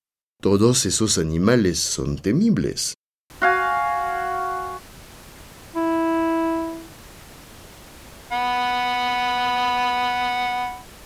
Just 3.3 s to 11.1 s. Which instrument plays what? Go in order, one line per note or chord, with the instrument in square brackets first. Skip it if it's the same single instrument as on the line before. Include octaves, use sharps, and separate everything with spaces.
[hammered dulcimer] F#4 F5 G#5
[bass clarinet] E4
[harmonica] F#5 B5